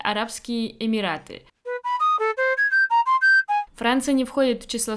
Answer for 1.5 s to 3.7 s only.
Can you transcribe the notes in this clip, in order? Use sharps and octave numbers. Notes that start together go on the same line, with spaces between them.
B4
B5
D#6
A4
C5
G#6
G6
A#5
C6
G6
G#5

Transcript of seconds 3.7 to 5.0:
Франция не входит в число